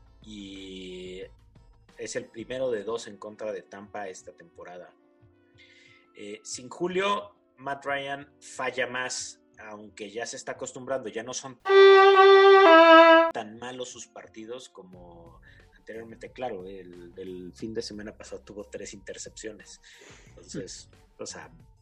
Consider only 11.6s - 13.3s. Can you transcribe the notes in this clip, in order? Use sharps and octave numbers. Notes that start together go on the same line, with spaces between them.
G4
G4
E4